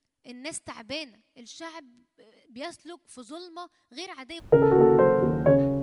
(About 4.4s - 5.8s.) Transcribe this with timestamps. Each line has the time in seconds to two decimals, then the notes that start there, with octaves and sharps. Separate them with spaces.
4.52 C#3 A#4
4.62 A4
4.71 F#4
4.76 A#3 A4
4.99 F#3 C5
5.22 D#2
5.46 C#3 C#5